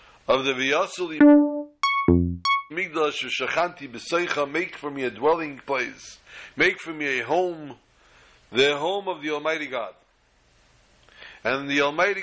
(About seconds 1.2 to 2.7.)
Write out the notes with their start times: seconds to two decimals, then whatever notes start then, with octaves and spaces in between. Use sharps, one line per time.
1.21 D4
1.83 C#6
2.08 F2
2.45 C#6